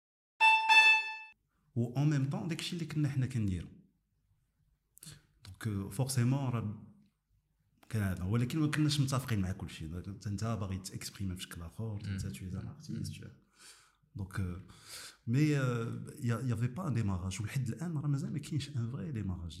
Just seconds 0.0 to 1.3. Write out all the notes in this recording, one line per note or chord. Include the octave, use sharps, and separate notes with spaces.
A5
A5